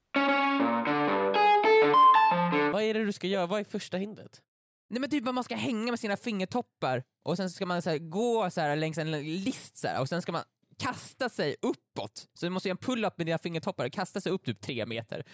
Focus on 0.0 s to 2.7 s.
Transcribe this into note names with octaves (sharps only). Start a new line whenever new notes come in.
C#4
C#4
A#2
D3
G2
G#4
A4
D3
C6
A5
F3
D3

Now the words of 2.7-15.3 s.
vad är det du ska göra? Vad är första hindret? Nej men typ man ska hänga med sina fingertoppar och sen ska man så här, gå så här, längs en list så här, och sen ska man kasta sig uppåt. Så du måste göra en pull-up med dina fingertoppar, kasta sig upp typ tre meter,